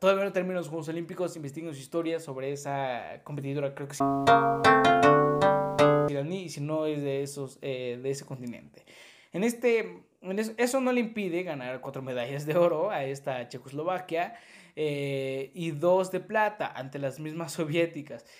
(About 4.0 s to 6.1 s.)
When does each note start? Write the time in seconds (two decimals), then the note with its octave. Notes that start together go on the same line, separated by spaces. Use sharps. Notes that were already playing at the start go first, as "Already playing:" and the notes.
Already playing: C#3
4.27 C#3 A#3
4.64 A3 C4
4.85 F4
5.03 D3 F#4
5.42 G3
5.79 D3 G#4